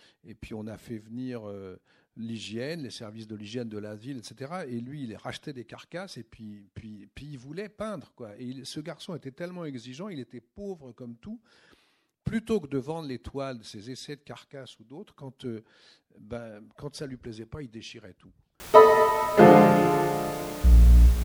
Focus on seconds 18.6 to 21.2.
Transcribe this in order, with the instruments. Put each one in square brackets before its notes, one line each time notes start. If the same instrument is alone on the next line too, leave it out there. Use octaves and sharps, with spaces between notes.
[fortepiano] A4 D#5 B5
D3 F3 G#3
[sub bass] A#1